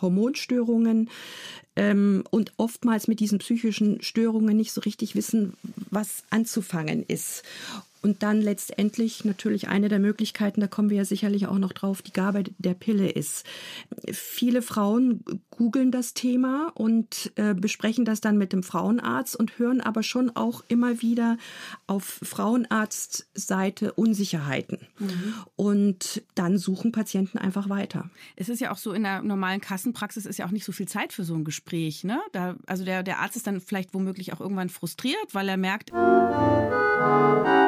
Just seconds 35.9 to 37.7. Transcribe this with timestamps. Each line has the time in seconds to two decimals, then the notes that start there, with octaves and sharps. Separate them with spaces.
35.93 F#2 A#3 F4
36.29 F2 A2 D4 D5
36.69 G#4 B4
36.96 D3 E3 G#3 B3 G#4
37.44 C#4 E4 G4 F#5 G5 A#5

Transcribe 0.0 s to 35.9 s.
Hormonstörungen ähm, und oftmals mit diesen psychischen Störungen nicht so richtig wissen, was anzufangen ist. Und dann letztendlich natürlich eine der Möglichkeiten, da kommen wir ja sicherlich auch noch drauf, die Gabe der Pille ist. Viele Frauen googeln das Thema und äh, besprechen das dann mit dem Frauenarzt und hören aber schon auch immer wieder auf Frauenarztseite Unsicherheiten. Mhm. Und dann suchen Patienten einfach weiter. Es ist ja auch so, in der normalen Kassenpraxis ist ja auch nicht so viel Zeit für so ein Gespräch. Ne? Da, also der, der Arzt ist dann vielleicht womöglich auch irgendwann frustriert, weil er merkt,